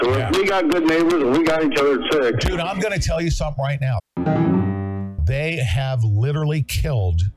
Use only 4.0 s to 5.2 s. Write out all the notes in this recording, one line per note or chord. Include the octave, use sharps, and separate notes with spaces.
F2
D#3
E3
F#2
G2